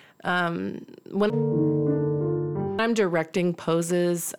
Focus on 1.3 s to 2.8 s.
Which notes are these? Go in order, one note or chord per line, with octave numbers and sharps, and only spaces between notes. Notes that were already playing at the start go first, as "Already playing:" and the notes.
Already playing: D3 A#3
D#3
D4
F4
G3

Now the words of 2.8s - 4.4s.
I'm directing poses.